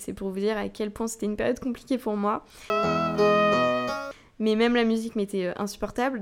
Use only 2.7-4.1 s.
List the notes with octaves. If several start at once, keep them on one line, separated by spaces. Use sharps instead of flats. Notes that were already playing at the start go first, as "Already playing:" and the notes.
Already playing: G#3 E5
E2
G#3 D#5
B2
C#4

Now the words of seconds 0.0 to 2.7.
C'est pour vous dire à quel point c'était une période compliquée pour moi.